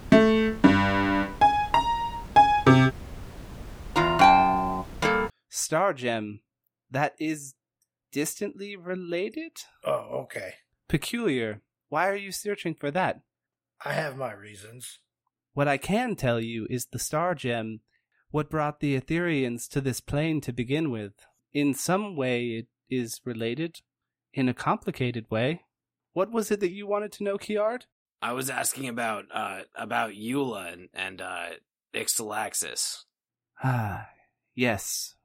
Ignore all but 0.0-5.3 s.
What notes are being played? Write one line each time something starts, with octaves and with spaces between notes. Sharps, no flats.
A3
G2
G#5
A#5
G#5
C3
E2 F4 A#5
F#2 G5 A5
G3 A#3 A4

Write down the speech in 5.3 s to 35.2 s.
star gem, that is distantly related? Oh, okay. Peculiar. Why are you searching for that? I have my reasons. What I can tell you is the star gem, what brought the Ethereans to this plane to begin with. In some way, it is related. In a complicated way. What was it that you wanted to know, Kiard? I was asking about uh about Eula and, and uh Ixtalaxis. Ah, yes.